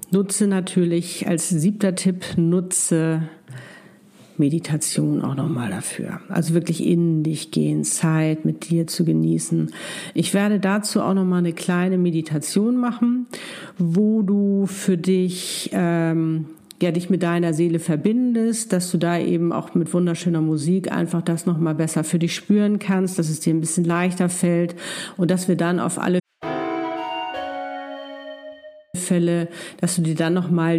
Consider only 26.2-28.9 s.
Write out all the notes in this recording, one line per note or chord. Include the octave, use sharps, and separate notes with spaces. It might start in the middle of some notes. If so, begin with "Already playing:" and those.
C3 D#3 E4 A4 F#5
A#5
C#4 C#5 D#5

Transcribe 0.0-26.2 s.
nutze natürlich als siebter Tipp, nutze Meditation auch nochmal dafür. Also wirklich in dich gehen, Zeit mit dir zu genießen. Ich werde dazu auch nochmal eine kleine Meditation machen, wo du für dich ähm, ja, dich mit deiner Seele verbindest, dass du da eben auch mit wunderschöner Musik einfach das nochmal besser für dich spüren kannst, dass es dir ein bisschen leichter fällt und dass wir dann auf alle